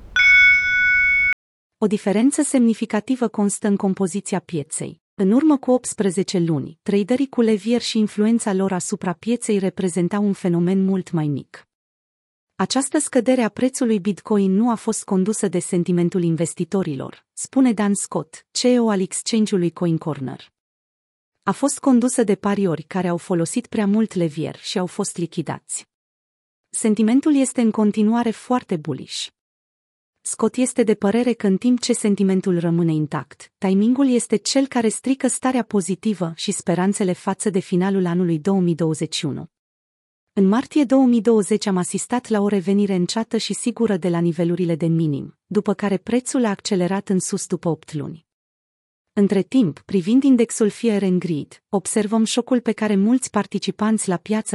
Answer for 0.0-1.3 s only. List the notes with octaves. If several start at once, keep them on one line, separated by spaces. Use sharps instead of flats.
F#6 C#7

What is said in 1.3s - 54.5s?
O diferență semnificativă constă în compoziția pieței. În urmă cu 18 luni, traderii cu levier și influența lor asupra pieței reprezentau un fenomen mult mai mic. Această scădere a prețului Bitcoin nu a fost condusă de sentimentul investitorilor, spune Dan Scott, CEO al exchange-ului CoinCorner. A fost condusă de pariori care au folosit prea mult levier și au fost lichidați. Sentimentul este în continuare foarte bullish. Scott este de părere că în timp ce sentimentul rămâne intact, timingul este cel care strică starea pozitivă și speranțele față de finalul anului 2021. În martie 2020 am asistat la o revenire înceată și sigură de la nivelurile de minim, după care prețul a accelerat în sus după 8 luni. Între timp, privind indexul Fear and Greed, observăm șocul pe care mulți participanți la piață